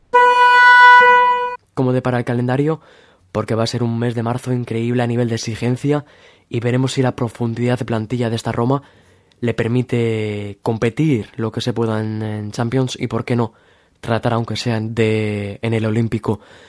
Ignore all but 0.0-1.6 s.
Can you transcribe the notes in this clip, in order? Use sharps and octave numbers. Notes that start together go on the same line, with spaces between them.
B4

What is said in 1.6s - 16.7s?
cómo depara el calendario porque va a ser un mes de marzo increíble a nivel de exigencia y veremos si la profundidad de plantilla de esta Roma le permite competir lo que se pueda en, Champions y por qué no tratar aunque sea de en el Olímpico